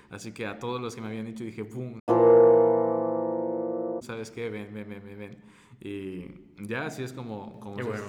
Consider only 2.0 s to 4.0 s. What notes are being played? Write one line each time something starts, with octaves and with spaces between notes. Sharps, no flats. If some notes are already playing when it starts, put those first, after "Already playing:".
A#2 E3 F3 A#4